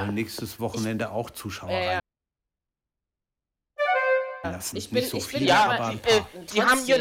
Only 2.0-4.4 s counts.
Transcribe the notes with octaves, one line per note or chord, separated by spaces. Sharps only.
D5
F#5
C5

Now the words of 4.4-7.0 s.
reinlassen. Ich bin- Nicht so ich bin viele, ja aber ein Äh, die haben ihren.